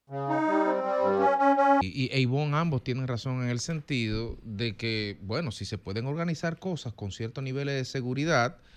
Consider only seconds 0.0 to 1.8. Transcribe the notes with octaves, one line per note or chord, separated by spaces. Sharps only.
C#3
D#4
G3
C4
G3
G2
C#4
C#4
C#4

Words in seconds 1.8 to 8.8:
y, y Ivonne ambos tienen razón en el sentido de que, bueno, si se pueden organizar cosas con ciertos niveles de seguridad,